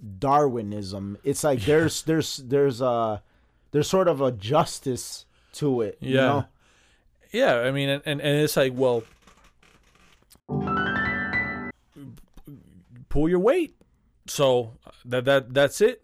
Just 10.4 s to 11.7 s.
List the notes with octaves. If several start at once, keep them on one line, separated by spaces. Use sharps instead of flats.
E2 D3 G3
E6
F#6
G6
A6
B6
B6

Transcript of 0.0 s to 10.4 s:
Darwinism. It's like there's there's there's a there's sort of a justice to it. You Yeah. know? Yeah, I mean, and, and, and it's like, well,